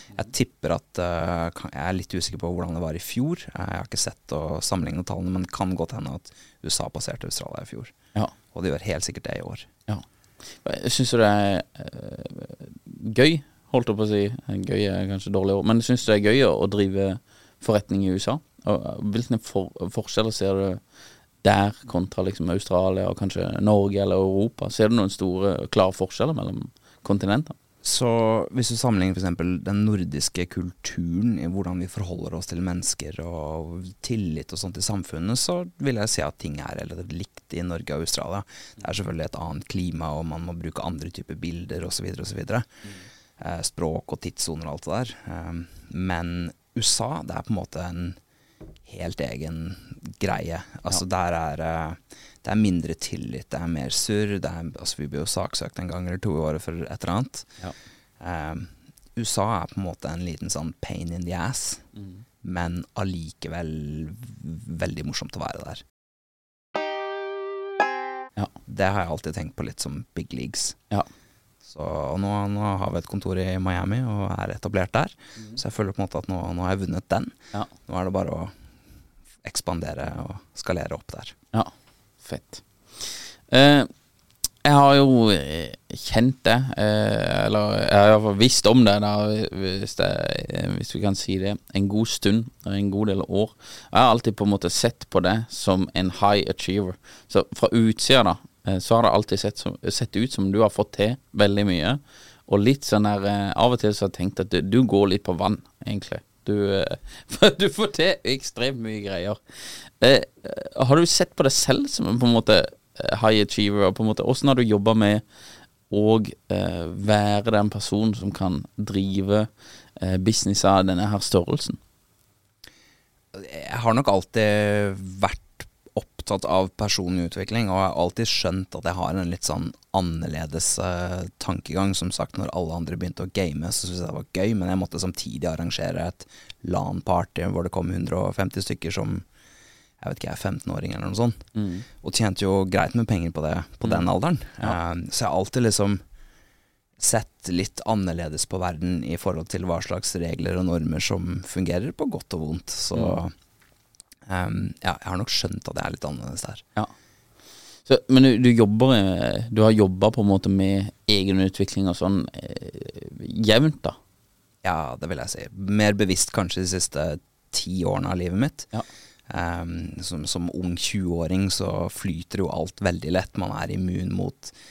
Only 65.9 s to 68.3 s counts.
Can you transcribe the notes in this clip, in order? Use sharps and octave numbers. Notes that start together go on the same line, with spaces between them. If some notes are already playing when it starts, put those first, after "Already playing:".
D#4 G4
C4 G#5